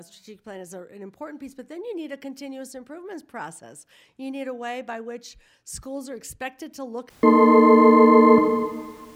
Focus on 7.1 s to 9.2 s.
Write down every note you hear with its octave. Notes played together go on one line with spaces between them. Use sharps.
A#3 D#4 A4 C6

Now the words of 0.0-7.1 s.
strategic plan, is a, an important piece. But then you need a continuous improvements process. You need a way by which schools are expected to look